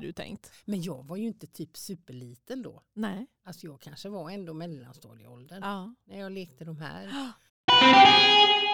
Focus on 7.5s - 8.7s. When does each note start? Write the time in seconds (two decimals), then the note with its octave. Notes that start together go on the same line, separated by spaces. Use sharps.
7.69 B4
7.81 C4
7.93 G4
8.05 G#4